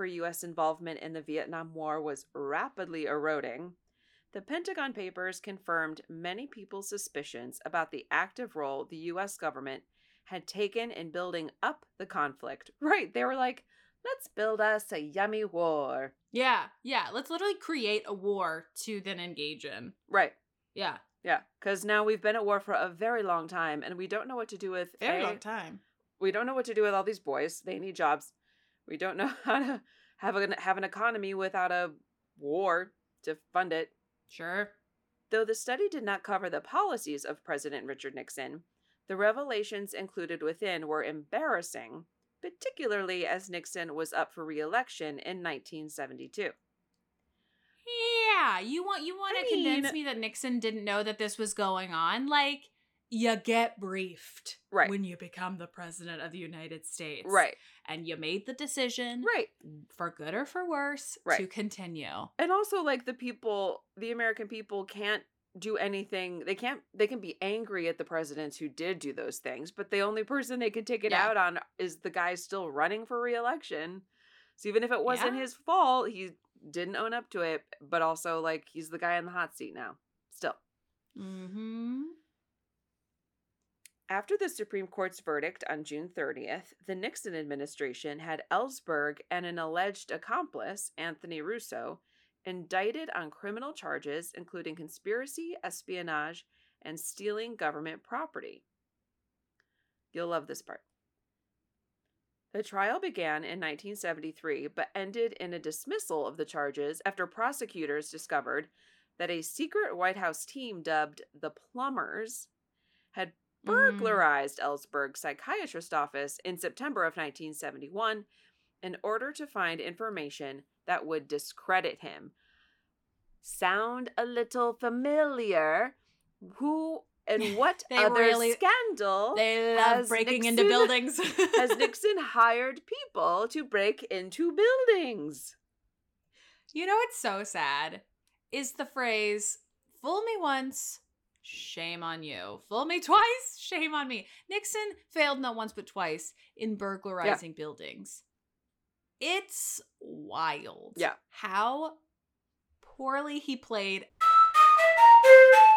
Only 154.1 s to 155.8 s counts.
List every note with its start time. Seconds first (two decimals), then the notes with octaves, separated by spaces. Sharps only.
154.21 E6
154.54 D#6
154.78 E5
154.97 A#5
155.23 C5
155.52 A5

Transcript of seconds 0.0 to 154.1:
U.S. involvement in the Vietnam War was rapidly eroding, the Pentagon Papers confirmed many people's suspicions about the active role the U.S. government had taken in building up the conflict. Right, they were like, let's build us a yummy war. Yeah. Yeah. Let's literally create a war to then engage in. Right, Yeah. yeah, because now we've been at war for a very long time and we don't know what to do with Very A, long time. we don't know what to do with all these boys. They need jobs. We don't know how to have an have an economy without a war to fund it. Sure. Though the study did not cover the policies of President Richard Nixon, the revelations included within were embarrassing, particularly as Nixon was up for re-election in 1972. Yeah. You want you want I to convince me that Nixon didn't know that this was going on? Like, you get briefed Right. when you become the president of the United States. Right. And you made the decision Right. for good or for worse right. to continue. And also like the people, the American people can't do anything. They can't they can be angry at the presidents who did do those things, but the only person they can take it Yeah. out on is the guy still running for re-election. So even if it wasn't Yeah. his fault, he didn't own up to it, but also like he's the guy in the hot seat now. Still. Mm-hmm. After the Supreme Court's verdict on June 30th, the Nixon administration had Ellsberg and an alleged accomplice, Anthony Russo, indicted on criminal charges including conspiracy, espionage, and stealing government property. You'll love this part. The trial began in 1973 but ended in a dismissal of the charges after prosecutors discovered that a secret White House team dubbed the Plumbers had mm. burglarized Ellsberg's psychiatrist office in September of 1971 in order to find information that would discredit him. Sound a little familiar? Who and what other really- scandal They love breaking into buildings. has Nixon hired people to break into buildings? you know what's so sad is the phrase "fool me once, shame on you. Fool me twice, shame on me." Nixon failed not once but twice in burglarizing buildings. It's wild. Yeah. How poorly he played